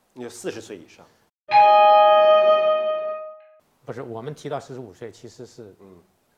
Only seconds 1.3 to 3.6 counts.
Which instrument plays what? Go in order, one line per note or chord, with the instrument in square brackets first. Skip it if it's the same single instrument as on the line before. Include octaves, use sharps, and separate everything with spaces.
[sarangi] D#5 [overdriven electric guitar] G#5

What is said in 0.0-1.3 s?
你有四十岁以上，